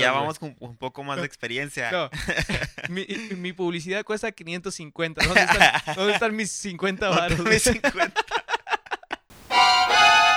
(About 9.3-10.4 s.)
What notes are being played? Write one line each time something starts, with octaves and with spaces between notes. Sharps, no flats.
F#5 G5 B5 C6 D6 F6
F5 F#5 G#5 A5 D#6 F#6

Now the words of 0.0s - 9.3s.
ya vamos con un poco más de experiencia. No, mi, mi publicidad cuesta 550. ¿Dónde están, dónde están mis 50 baros? Vez 50.